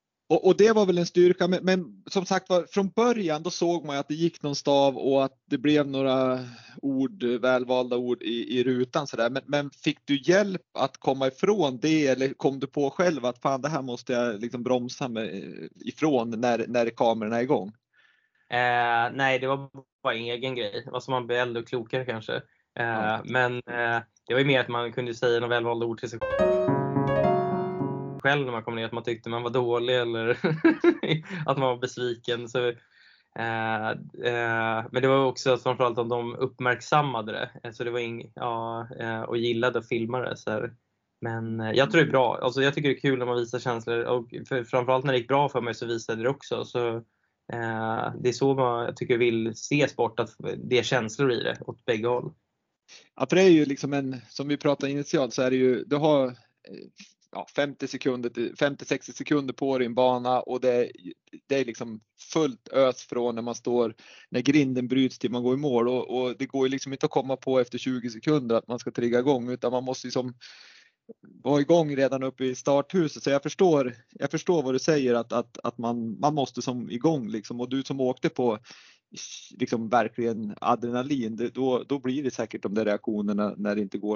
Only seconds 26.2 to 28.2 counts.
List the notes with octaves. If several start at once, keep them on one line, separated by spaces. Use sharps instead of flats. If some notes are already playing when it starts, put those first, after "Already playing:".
C5
C#5
F#3 D#5
C#3
C#3
C#5
D#5
F#3 F5
F#3
C#3